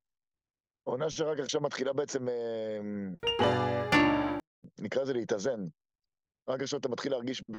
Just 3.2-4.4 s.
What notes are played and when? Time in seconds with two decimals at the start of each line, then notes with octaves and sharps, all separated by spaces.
3.23 A#4 F7
3.39 G2 B2 G#4 D5 F#7
3.92 C#2 A#2 D4 D#4 C#5 F7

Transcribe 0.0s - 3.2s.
ועונה שרק עכשיו מתחילה בעצם, אה,